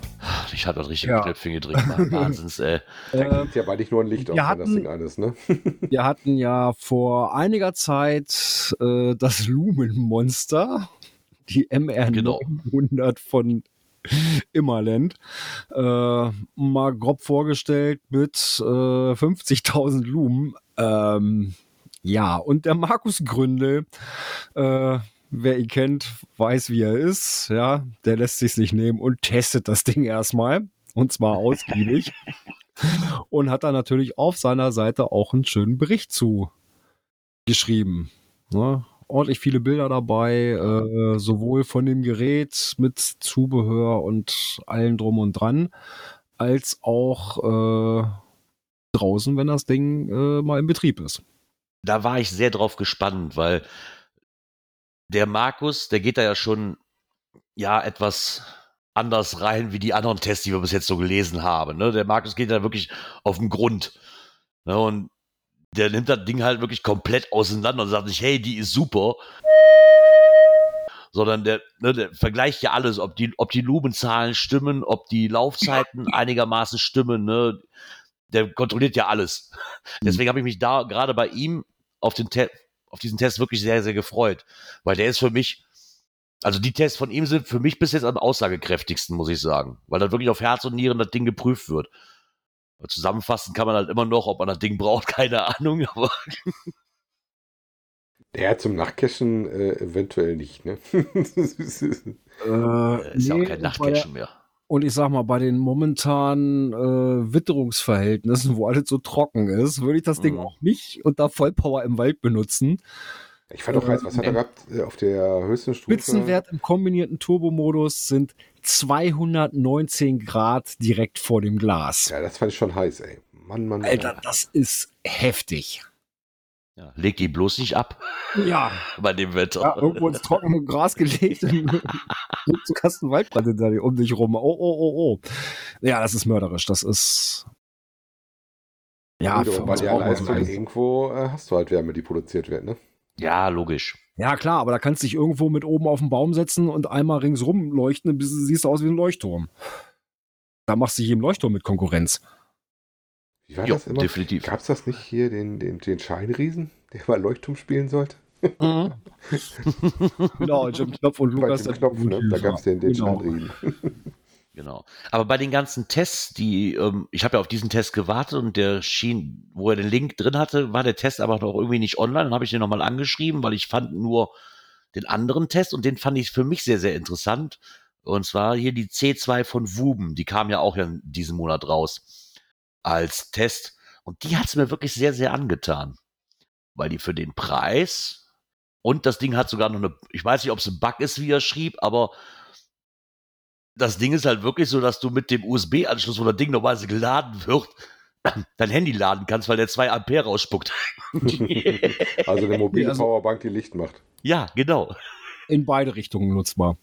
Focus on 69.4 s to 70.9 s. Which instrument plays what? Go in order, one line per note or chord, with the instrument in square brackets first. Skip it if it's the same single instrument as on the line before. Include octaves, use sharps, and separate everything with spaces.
[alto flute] D#5